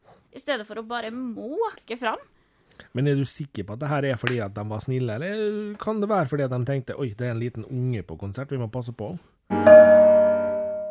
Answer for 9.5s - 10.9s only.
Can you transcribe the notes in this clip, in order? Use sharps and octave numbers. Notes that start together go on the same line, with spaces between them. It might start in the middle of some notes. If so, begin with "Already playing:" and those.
Already playing: G2 G3 A#3 D#4 G#4
D#5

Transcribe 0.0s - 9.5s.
I stedet for å bare måke fram. Men er du sikker på at det her er fordi at de var snille, eller kan det være fordi at de tenkte oi, det er en liten unge på konsert, vi må passe på?